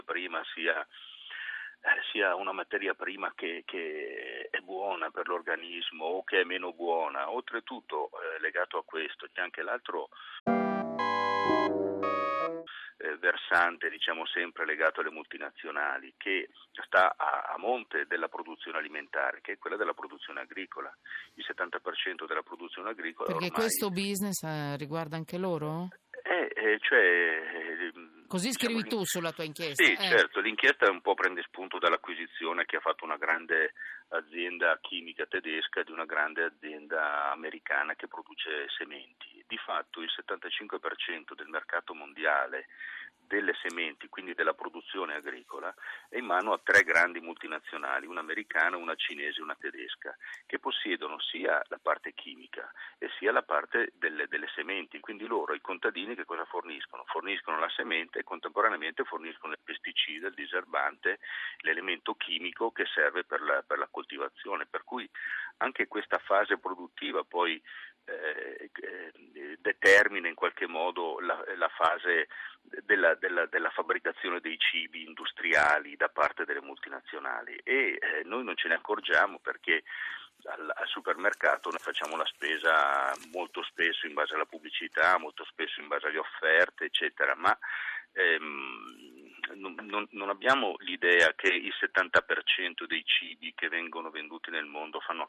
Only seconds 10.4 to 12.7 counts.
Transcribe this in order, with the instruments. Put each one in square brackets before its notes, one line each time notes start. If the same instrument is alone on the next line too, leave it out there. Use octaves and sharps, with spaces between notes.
[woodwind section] G2 E3 [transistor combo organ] G3 [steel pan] A#3 F5
[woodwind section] G2 [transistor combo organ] G#5 B5 C6
[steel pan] D#4 F#4 G4
[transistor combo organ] C#5 D#5
[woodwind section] E3 E4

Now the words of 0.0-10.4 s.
prima sia eh, sia una materia prima che, che è buona per l'organismo o che è meno buona. Oltretutto, eh, legato a questo, c'è anche l'altro